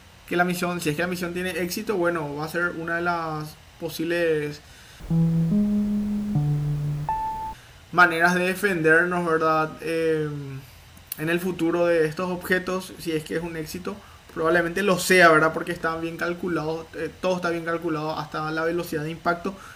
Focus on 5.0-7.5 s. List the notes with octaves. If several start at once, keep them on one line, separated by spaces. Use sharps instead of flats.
E3
G#3
D3
A5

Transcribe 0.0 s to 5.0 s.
que la misión, si es que la misión tiene éxito, bueno, va a ser una de las posibles